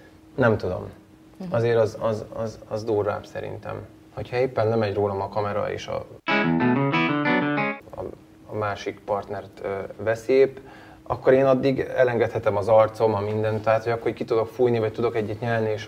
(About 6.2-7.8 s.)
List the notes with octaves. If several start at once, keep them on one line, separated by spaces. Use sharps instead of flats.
G#3 C#4 E4
E2
B2 A3
C#3
E3 B3 E4
D3
F#3 B3 D4
D3
G#3 C#4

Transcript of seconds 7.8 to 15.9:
a, a másik partnert uh, veszélyép, akkor én addig elengedhetem az arcom, a mindent, tehát hogy akkor ki tudok fújni, vagy tudok egyet nyelni, és